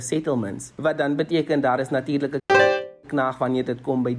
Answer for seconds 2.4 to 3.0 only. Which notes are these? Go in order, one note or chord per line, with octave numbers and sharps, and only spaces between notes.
G4 C5 D5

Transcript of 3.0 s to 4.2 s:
knaag wanneer dit kom by